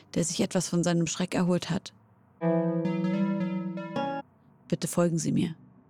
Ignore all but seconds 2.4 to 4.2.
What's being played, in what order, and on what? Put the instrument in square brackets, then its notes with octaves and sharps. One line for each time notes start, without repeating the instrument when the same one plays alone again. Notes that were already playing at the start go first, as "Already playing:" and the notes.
Already playing: [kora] E3 [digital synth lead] F3
[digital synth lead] F#3
F#3
G3
F#3
G3
[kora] C#4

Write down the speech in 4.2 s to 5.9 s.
Bitte folgen Sie mir.